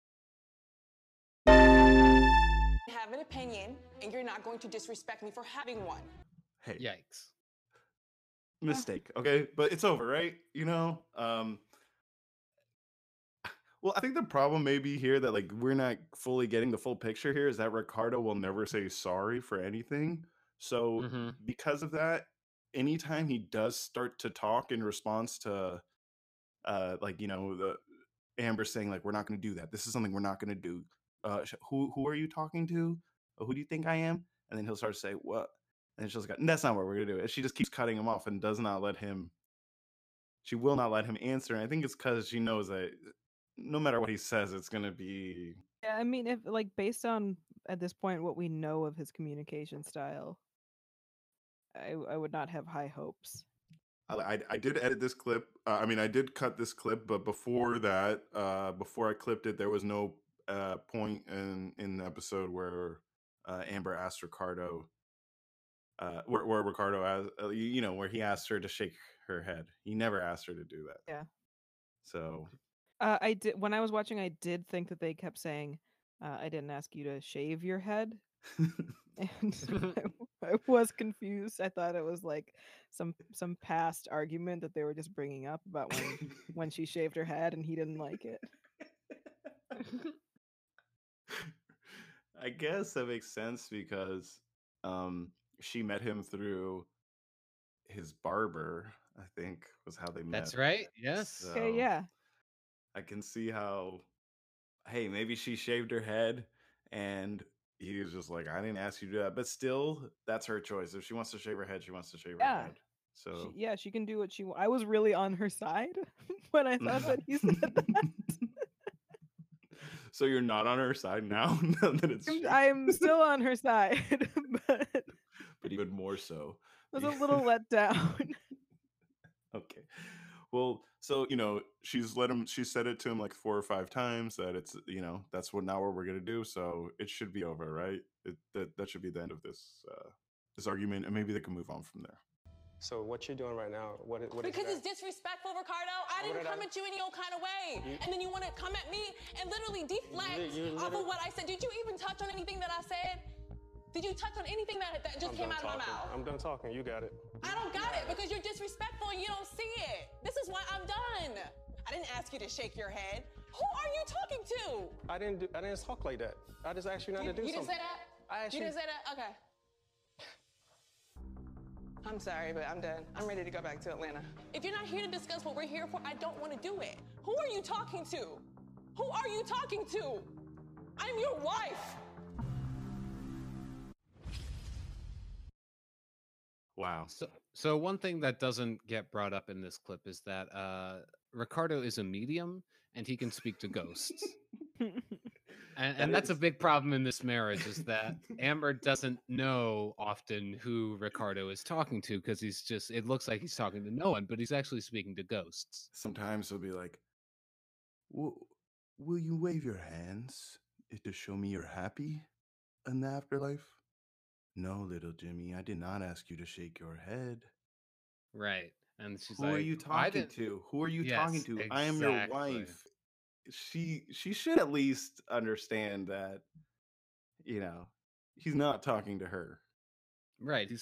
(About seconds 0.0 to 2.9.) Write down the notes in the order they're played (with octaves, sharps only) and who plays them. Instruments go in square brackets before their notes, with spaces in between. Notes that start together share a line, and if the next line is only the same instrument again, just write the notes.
[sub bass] G#1 [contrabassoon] C3 [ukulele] F4 D#5 [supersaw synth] A5 A6